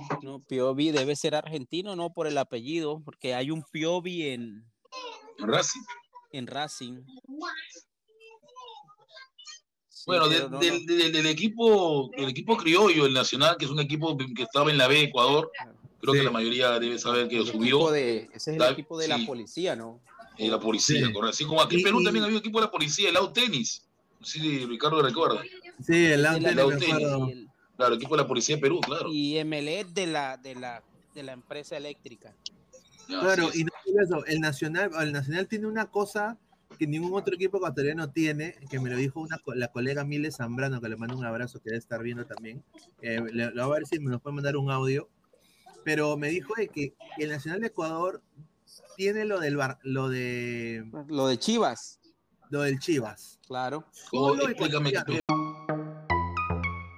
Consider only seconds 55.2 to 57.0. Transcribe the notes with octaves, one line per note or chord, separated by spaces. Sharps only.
D#3 C#6
D#3
F2 B5
D#6
F2
C#6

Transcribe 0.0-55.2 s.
No, Piovi debe ser argentino, no por el apellido, porque hay un Piovi en, Racing. en Racing. Sí, Bueno, de- pero no, del, del- del equipo, del equipo criollo, el Nacional, que es un equipo que estaba en la B, Ecuador, creo Sí. que la mayoría debe saber que lo El subió. de, ese es el equipo de la policía, ¿no? eh, la policía, Sí. correcto. Así como aquí en Perú también había un equipo de la policía, el Lau Tenis. No sé si Ricardo recuerda. Sí, el de la- Antel, Lau me Tenis. acuerdo. y el- Claro, el equipo de la policía de Perú, claro. y Emelet de la, de la, de la empresa eléctrica. Claro, y no solo eso, el Nacional, el Nacional tiene una cosa que ningún otro equipo ecuatoriano tiene, que me lo dijo una, la colega Miles Zambrano, que le mando un abrazo, que debe estar viendo también. Eh, le, le voy a ver si me nos puede mandar un audio. Pero me dijo de que el Nacional de Ecuador tiene lo del bar, lo de Lo de Chivas, lo del Chivas. claro. Oh, explícame,